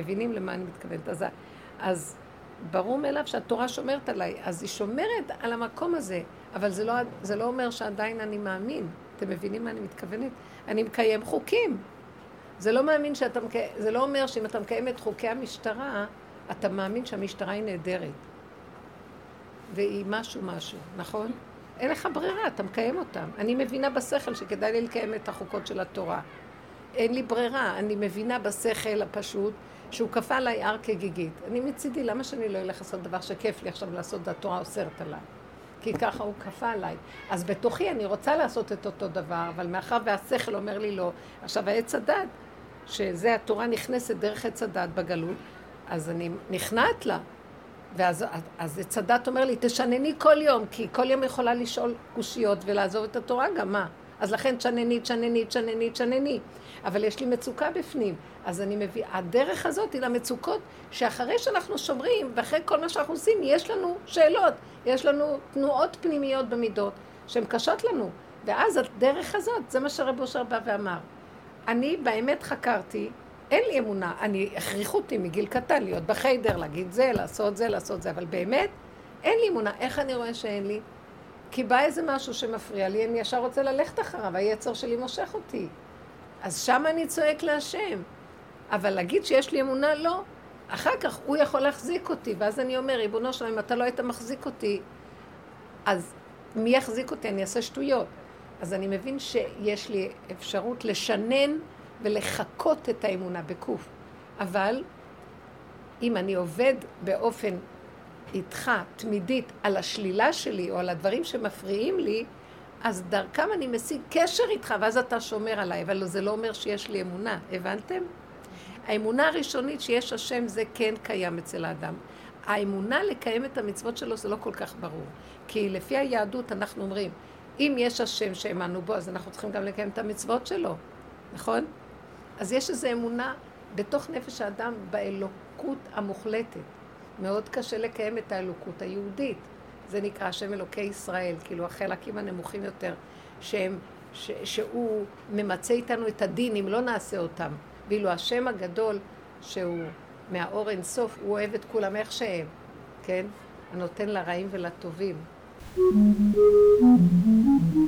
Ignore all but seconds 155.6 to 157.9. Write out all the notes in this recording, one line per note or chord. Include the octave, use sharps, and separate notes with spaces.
F#4
G#3
G#3
G#4
G#4
B3
F3
F3
A3
C#4
E3
D#4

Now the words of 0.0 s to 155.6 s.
מבינים למה אני מתכוונת? אז, אז ברור מאליו שהתורה שומרת עליי, אז היא שומרת על המקום הזה, אבל זה לא, זה לא אומר שעדיין אני מאמין. אתם מבינים מה אני מתכוונת? אני מקיים חוקים. זה לא מאמין שאתה זה לא אומר שאם אתה מקיים את חוקי המשטרה, אתה מאמין שהמשטרה היא נהדרת. והיא משהו משהו, נכון? אין לך ברירה, אתה מקיים אותם. אני מבינה בשכל שכדאי לי לקיים את החוקות של התורה. אין לי ברירה, אני מבינה בשכל הפשוט שהוא כפה עליי הר כגיגית. אני מצידי, למה שאני לא אלך לעשות דבר שכיף לי עכשיו לעשות והתורה אוסרת עליי? כי ככה הוא כפה עליי. אז בתוכי אני רוצה לעשות את אותו דבר, אבל מאחר והשכל אומר לי לא. עכשיו העץ הדת, שזה התורה נכנסת דרך עץ הדת בגלות, אז אני נכנעת לה. ואז אז עץ הדת אומר לי, תשנני כל יום, כי כל יום יכולה לשאול קושיות ולעזוב את התורה גם, מה? אז לכן תשנני, תשנני, תשנני, תשנני. אבל יש לי מצוקה בפנים. אז אני מביא, הדרך הזאת היא למצוקות שאחרי שאנחנו שומרים, ואחרי כל מה שאנחנו עושים, יש לנו שאלות, יש לנו תנועות פנימיות במידות שהן קשות לנו. ואז הדרך הזאת, זה מה שרב אושר בא ואמר. אני באמת חקרתי, אין לי אמונה, אני, הכריחו אותי מגיל קטן להיות בחיידר, להגיד זה, לעשות זה, לעשות זה, אבל באמת, אין לי אמונה. איך אני רואה שאין לי? כי בא איזה משהו שמפריע לי, אני ישר רוצה ללכת אחריו, היצר שלי מושך אותי. אז שם אני צועק להשם. אבל להגיד שיש לי אמונה, לא. אחר כך הוא יכול להחזיק אותי, ואז אני אומר, ריבונו שלום, אם אתה לא היית מחזיק אותי, אז מי יחזיק אותי? אני אעשה שטויות. אז אני מבין שיש לי אפשרות לשנן ולחקות את האמונה בקוף. אבל אם אני עובד באופן איתך, תמידית, על השלילה שלי או על הדברים שמפריעים לי, אז דרכם אני משיג קשר איתך, ואז אתה שומר עליי, אבל זה לא אומר שיש לי אמונה, הבנתם? האמונה הראשונית שיש השם זה כן קיים אצל האדם. האמונה לקיים את המצוות שלו זה לא כל כך ברור. כי לפי היהדות אנחנו אומרים, אם יש השם שהאמנו בו, אז אנחנו צריכים גם לקיים את המצוות שלו, נכון? אז יש איזו אמונה בתוך נפש האדם באלוקות המוחלטת. מאוד קשה לקיים את האלוקות היהודית. זה נקרא השם אלוקי ישראל, כאילו החלקים הנמוכים יותר, שהם, ש, שהוא ממצה איתנו את הדין אם לא נעשה אותם. ואילו השם הגדול, שהוא מהאור אין סוף, הוא אוהב את כולם איך שהם, כן? הנותן לרעים ולטובים,